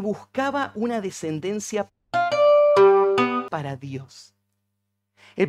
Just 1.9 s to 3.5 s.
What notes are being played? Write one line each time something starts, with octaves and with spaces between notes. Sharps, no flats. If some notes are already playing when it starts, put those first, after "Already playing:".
F4
D5
G3
B3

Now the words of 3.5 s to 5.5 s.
para Dios. El